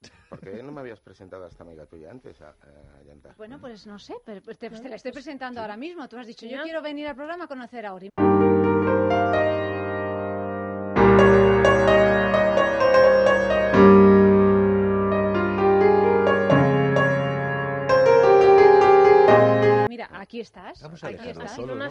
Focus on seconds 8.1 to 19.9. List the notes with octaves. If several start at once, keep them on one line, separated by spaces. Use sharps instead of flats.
G2 D#3 A#3 G4
A#4
A#4
A#4
C5
F5
D#5
C2 A#2 G3 A#3
C#5
C#5
D#5
D#5
C#5
C5
C5
C#5
C#5
D#5
G2 G3 A#3 C#4
D#5
F4
G4
G#4
A#4
C#5
F2 C#3 G#3 C#4 C#5
C#5
C5
A#4
G4
G4
G#4
G4
G#4
A#2 G#3 C4 D#5
G#4